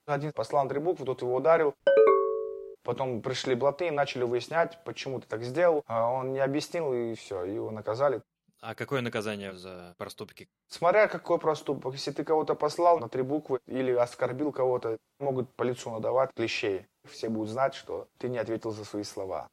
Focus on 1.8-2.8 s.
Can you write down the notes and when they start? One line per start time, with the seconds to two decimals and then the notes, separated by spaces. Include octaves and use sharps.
1.87 C#5
1.97 A4
2.07 G4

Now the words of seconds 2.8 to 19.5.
Потом пришли блаты, начали выяснять, почему ты так сделал. А он не объяснил, и все, его наказали. А какое наказание за проступки? Смотря какой проступок. Если ты кого-то послал на три буквы или оскорбил кого-то, могут по лицу надавать клещей. Все будут знать, что ты не ответил за свои слова.